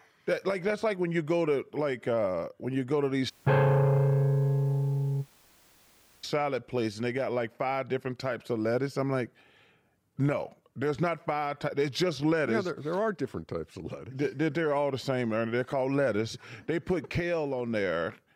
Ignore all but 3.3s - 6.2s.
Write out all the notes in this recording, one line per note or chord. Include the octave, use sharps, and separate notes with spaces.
C#3 G#4 A4 C5 C#5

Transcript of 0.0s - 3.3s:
That like that's like when you go to like uh when you go to these